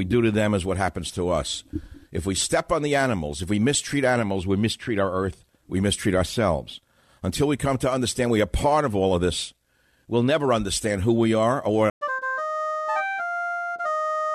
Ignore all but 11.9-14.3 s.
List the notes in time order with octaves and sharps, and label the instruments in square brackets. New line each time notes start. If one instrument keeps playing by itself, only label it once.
[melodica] D5
C5
C5
D#5
A5
G5
F5
F5
D#5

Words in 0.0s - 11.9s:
we do to them is what happens to us. If we step on the animals, if we mistreat animals, we mistreat our earth, we mistreat ourselves. Until we come to understand we are part of all of this, we'll never understand who we are or what